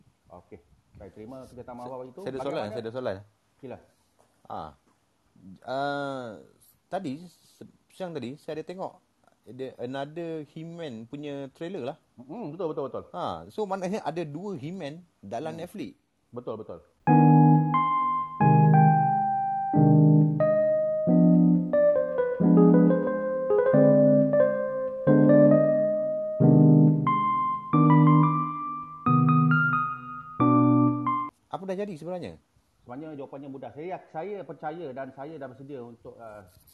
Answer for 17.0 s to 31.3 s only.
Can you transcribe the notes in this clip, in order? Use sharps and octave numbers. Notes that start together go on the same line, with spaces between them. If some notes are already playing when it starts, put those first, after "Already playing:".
D#3 B3 D4 G#5
C6
C3 D#3 G#3 G#5
G5
C3 D#3 G#3 D4
D#5
F3 B3 D4
D5
C5
B4
F3 G#3 B3 D4
G#4
B4
C5
C5
G#4
B4
C5
D3 G#3 C4 D5
D5
C5
D3 G#3 B3 D4 C5
D5
D#5
C3 D#3 G#3 B3 D4
C6
D#3 B3 D4 D6
B5
C6
D6
C3 D#3 B3 D#6
D#6
F6
D#6
B2 B3 D4 D6
C6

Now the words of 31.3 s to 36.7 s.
Apa dah jadi sebenarnya? Sebenarnya jawapannya mudah. Saya saya percaya dan saya dah bersedia untuk uh,